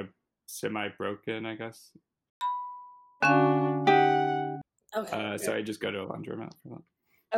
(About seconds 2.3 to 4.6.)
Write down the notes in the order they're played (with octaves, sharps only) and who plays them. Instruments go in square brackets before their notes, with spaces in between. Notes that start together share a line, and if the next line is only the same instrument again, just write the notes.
[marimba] B5
[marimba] D3 C#4 F5 [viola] D4 F#4 [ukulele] G#5
[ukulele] D#4 G4 [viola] F#5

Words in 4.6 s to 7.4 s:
Okay. Uh, so I just go to a laundromat for that.